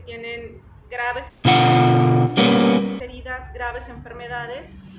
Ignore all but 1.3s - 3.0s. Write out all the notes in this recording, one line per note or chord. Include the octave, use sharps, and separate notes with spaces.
B2 D3 F4 F#5
G3 A#3 B3 C#4